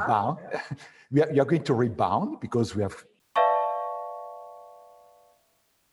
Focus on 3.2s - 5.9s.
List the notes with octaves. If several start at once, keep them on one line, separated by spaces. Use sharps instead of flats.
B4 D5 E5 F5 A5 C#6